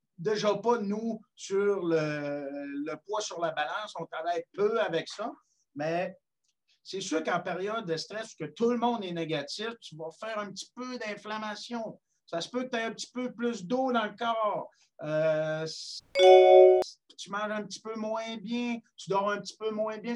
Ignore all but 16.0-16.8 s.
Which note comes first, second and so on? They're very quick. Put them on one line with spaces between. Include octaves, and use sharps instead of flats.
C#5 F#4 F#5 D#5